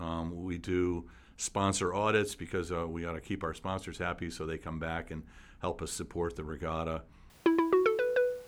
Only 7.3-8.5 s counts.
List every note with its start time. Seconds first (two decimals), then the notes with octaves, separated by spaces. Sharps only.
7.46 E4
7.59 E4
7.73 F#4
7.86 A4
7.99 B4
8.16 B4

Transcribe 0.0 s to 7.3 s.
Um, we do sponsor audits because uh, we got to keep our sponsors happy so they come back and help us support the regatta.